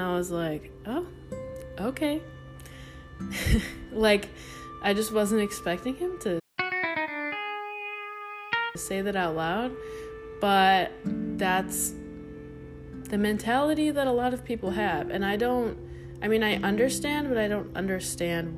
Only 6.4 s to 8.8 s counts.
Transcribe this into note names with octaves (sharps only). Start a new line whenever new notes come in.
F#4
F#4
E4
D#4
D4
G#4
A#4